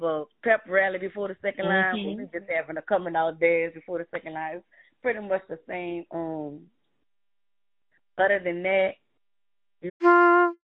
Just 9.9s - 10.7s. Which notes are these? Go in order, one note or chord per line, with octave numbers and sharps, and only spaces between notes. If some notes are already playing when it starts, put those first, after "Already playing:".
F4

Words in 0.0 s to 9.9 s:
a pep rally before the 2nd line, mm-hmm. but we just having a coming out dance before the second line. It's pretty much the same. Um, other than that, we